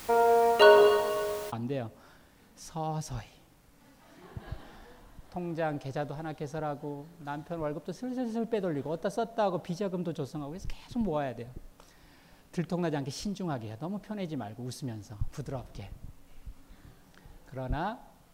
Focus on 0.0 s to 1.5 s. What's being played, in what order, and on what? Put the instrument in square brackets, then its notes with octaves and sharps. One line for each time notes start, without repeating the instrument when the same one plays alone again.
[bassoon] A#3
[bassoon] C#3 [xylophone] G#4 D#5 A#5 C#6 F#6
[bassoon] G#3